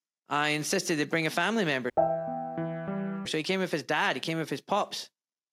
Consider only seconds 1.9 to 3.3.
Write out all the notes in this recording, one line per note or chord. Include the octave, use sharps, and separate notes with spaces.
E3 E5 G5
B3
E3
G3